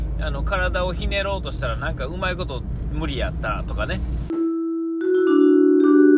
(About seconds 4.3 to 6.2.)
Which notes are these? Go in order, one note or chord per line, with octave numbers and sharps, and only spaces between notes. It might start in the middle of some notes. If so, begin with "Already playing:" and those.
Already playing: E4
F#4
E4
D4 F#4
G4
D4 F#4